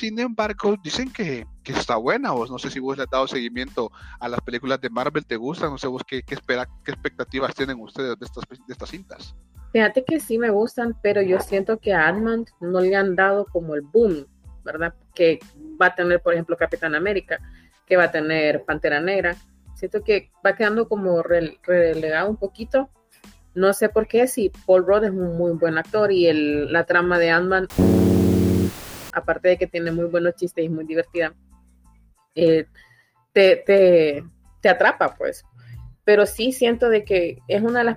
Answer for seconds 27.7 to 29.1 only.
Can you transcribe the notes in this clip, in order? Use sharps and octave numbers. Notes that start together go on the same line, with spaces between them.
F#2 A2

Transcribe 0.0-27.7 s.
sin embargo, dicen que, que está buena. Vos no sé si vos le has dado seguimiento a las películas de Marvel, ¿te gustan? No sé vos qué, qué, espera, qué expectativas tienen ustedes de estas, de estas cintas. Fíjate que sí me gustan, pero yo siento que a Ant-Man no le han dado como el boom, ¿verdad? Que va a tener, por ejemplo, Capitán América, que va a tener Pantera Negra. Siento que va quedando como rel- relegado un poquito. No sé por qué, si Paul Rudd es un muy buen actor y el, la trama de Ant-Man,